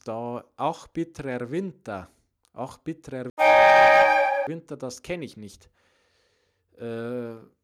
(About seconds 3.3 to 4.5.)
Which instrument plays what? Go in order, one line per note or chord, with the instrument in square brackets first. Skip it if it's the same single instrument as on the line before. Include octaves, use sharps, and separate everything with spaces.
[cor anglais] D#4 [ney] C#5 [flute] G5 [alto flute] G#5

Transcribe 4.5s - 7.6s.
Winter, das kenne ich nicht. Äh,